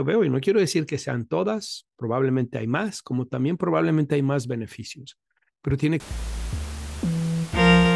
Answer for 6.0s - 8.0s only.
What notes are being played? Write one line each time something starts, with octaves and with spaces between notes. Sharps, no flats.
A1
D2
E3
C#2 F3 A#4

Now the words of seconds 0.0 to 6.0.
veo, y no quiero decir que sean todas, probablemente hay más, como también probablemente hay más beneficios, pero tiene